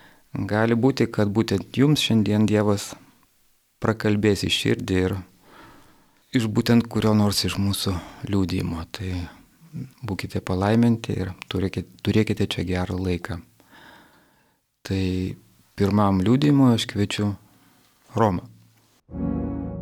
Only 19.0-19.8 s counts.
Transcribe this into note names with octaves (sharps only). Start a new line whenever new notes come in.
A1 D#2 E3 F#3 A#3 C#4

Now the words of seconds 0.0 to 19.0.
Gali būti, kad būtent jums šiandien Dievas prakalbės į širdį ir iš būtent kurio nors iš mūsų liūdėjimo. Tai būkite palaiminti ir turėkite, turėkite čia gerą laiką. Tai pirmam liūdėjimui aš kviečiu Romą.